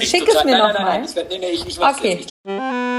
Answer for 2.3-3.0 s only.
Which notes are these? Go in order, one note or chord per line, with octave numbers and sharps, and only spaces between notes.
G3
C4
B3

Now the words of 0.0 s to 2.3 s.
Schick es mir nein, noch nein, nein, ich, werd- nee, nee, ich, ich mach's Okay. jetzt.